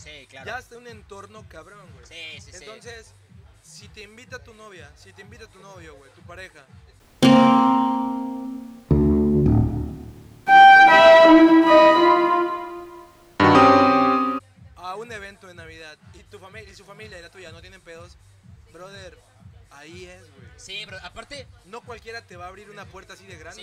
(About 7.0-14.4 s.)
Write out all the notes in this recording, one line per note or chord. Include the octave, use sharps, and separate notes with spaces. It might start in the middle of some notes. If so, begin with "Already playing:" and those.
A#3 C4
D2
D1
G5
E5 B5
E4
D#5 B5
F4
G2 D#3 F#4
C4 C#4 G4 D#6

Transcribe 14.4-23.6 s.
a un evento de Navidad y tu familia y su familia y la tuya no tienen pedos, brother, ahí es, güey. Sí, bro, aparte, No cualquiera te va a abrir una puerta así de grande.